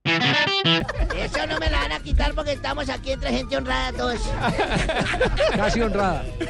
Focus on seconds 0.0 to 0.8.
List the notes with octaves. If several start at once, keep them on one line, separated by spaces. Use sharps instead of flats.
E3
C#3 B3
D4 D#4
G4
E3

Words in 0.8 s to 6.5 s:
eso no me la van a quitar porque estamos aquí entre gente honrada todos. Casi honrada.